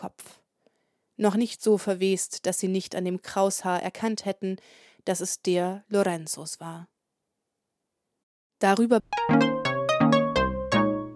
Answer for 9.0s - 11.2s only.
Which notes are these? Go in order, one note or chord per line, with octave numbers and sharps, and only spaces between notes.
G#5
A#4 A#5
D#3 A#3 C#4
C5 C6
C3 C#5 C#6
D#5 D#6
D#3 A#3 C#4
C#5 C#6
C2 C5 C6
A#2 G#3 D#4 C#5 C#6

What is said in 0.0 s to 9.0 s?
Kopf. Noch nicht so verwest, dass sie nicht an dem Kraushaar erkannt hätten, dass es der Lorenzos war. Darüber